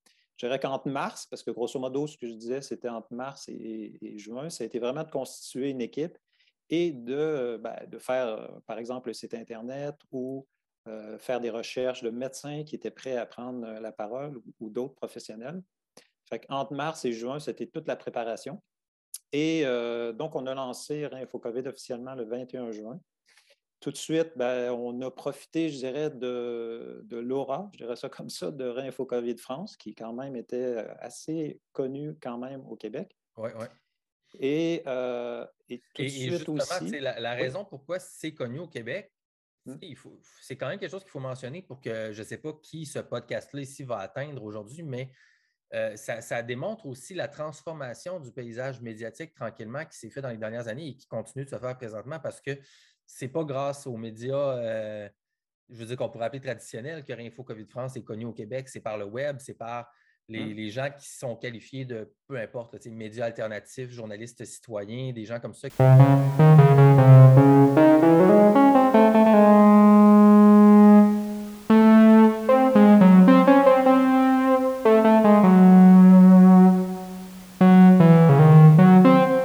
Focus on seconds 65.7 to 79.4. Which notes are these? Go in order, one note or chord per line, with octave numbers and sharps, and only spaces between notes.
C3
C#3
D#3
C#3
C#3
C3
C#3
D#3
E3
F#3
G#3
C#4
C4
A3
A3
A3
G#3
A3
C4
G#3
F#3
C4
C#4
C4
C4
A3
A3
G#3
F#3
F#3
E3
C#3
D#3
F#3
C4